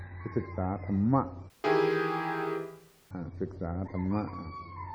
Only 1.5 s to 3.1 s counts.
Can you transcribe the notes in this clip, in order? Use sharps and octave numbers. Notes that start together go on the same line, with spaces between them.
D#3 E3 E4 G4 G#4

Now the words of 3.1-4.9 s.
ศึกษาธรรมะ